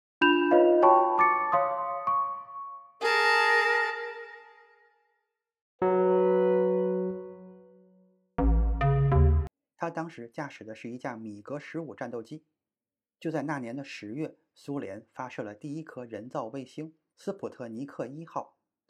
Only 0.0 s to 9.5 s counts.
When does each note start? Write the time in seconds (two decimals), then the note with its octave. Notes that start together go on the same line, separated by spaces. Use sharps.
0.21 D4 F4 B5 G6 E7 F7
0.51 D#4 F4 B4 C#5 D#5 F5
0.82 F#4 C#5 G5 A5 B5 C#6
1.18 A5 D6 A6 C#7
1.52 C#5 F5 C6 D#6
2.07 C#6
3.01 G#4 A#4 A5
5.82 F#3 B4
8.38 A1
8.81 C#3
9.12 D#2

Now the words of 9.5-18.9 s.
他当时驾驶的是一架米格十五战斗机。就在那年的十月，苏联发射了第一颗人造卫星“斯普特尼克一号”。